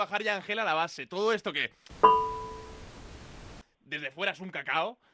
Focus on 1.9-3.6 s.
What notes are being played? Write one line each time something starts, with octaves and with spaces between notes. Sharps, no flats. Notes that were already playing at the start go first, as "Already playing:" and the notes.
A4 B5 C#6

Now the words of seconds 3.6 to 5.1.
desde fuera es un cacao,